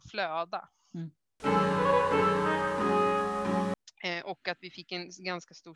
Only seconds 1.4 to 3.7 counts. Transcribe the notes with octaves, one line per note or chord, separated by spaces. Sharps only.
G#1 F#2 D#3 G#3 C#4 A4
B4
C#5
B4
G#1 F#2 D#3 G#3 C#4 A4
D#4
G#2 F#3 C#4 G#4
G#2 F#3 C#4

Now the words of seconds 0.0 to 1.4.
att flöda. Mm.